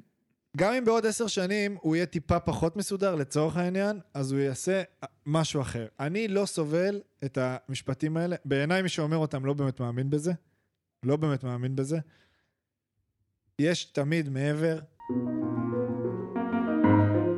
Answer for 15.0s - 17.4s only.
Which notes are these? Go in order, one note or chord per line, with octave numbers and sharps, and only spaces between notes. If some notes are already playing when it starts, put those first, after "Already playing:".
Already playing: A#5
B2
D#4
A#2
A#2
B3
A#2
F#3
F#3
A#3
A#3
D#4
G#2
D#4
F3